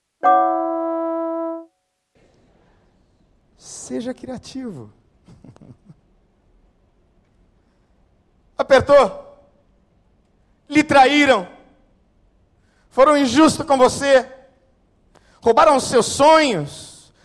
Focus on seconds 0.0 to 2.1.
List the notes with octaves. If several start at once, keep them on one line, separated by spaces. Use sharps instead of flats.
E4 C#5 F#5 D6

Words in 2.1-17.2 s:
Seja criativo. Apertou? Lhe traíram? Foram injustos com você? Roubaram seus sonhos?